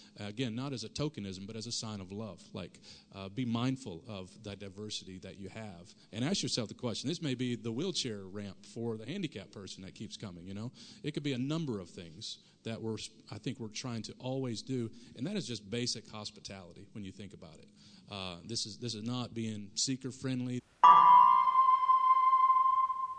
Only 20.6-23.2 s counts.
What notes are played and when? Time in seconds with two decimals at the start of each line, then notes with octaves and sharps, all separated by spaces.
20.84 B5 C6 D6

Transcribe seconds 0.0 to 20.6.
again, not as a tokenism, but as a sign of love. Like, uh, be mindful of the diversity that you have, and ask yourself the question. This may be the wheelchair ramp for the handicapped person that keeps coming. You know, it could be a number of things that we're, I think, we're trying to always do, and that is just basic hospitality when you think about it. Uh, this is this is not being seeker friendly.